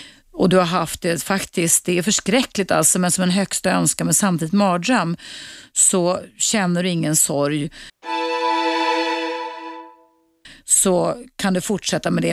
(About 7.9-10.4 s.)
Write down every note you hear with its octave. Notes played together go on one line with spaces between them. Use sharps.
E4 B4 A5